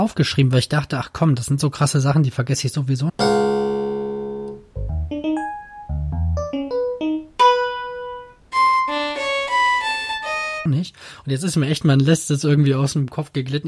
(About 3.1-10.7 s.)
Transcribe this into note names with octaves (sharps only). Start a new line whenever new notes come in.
C#2 F5 F#5
G#1
D#2
D4
D#4
G#5
D2
E2
D5
C#4
B4
D#4
B4
C6
D4
C#5
B5
A5
D#5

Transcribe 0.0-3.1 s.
aufgeschrieben, weil ich dachte, ach komm, das sind so krasse Sachen, die vergesse ich sowieso